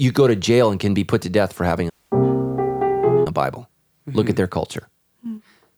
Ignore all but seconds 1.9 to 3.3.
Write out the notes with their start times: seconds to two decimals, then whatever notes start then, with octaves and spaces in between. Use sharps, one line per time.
2.12 C2 C3 G3 A#3 G4
2.58 G4
2.81 G4
3.03 C3 F3 C4 G#4